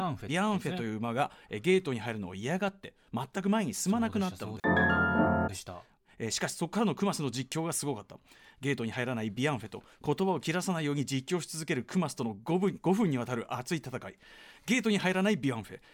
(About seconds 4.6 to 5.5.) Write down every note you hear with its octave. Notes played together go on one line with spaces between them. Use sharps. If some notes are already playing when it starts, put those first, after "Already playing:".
F2 D3 F#3 A3 A6
G#6
F6
F2 D3 F#3 A3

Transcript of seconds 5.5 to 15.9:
でした。えーしかしそこからのクマスの実況がすごかった。ゲートに入らないビアンフェと言葉を切らさないように実況し続けるクマスとの5分 ,5 分にわたる熱い戦い。ゲートに入らないビアンフェ。